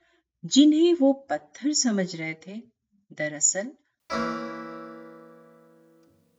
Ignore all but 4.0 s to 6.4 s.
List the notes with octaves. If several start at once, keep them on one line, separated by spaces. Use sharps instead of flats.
E3 A#3 C#4 E4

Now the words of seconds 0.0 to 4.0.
जिन्हें वो पत्थर समझ रहे थे, दरअसल